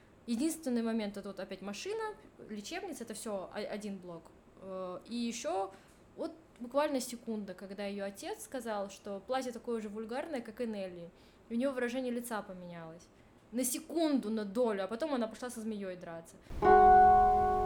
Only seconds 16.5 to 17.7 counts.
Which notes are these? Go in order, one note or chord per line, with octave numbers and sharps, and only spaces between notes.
G#3 F#4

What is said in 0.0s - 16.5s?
Единственный момент это вот опять машина, лечебница, это все один блок. Э, и еще вот буквально секунда, когда ее отец сказал, что платье такое же вульгарное, как и Нелли. И у нее выражение лица поменялось на секунду, на долю, а потом она пошла со змеей драться.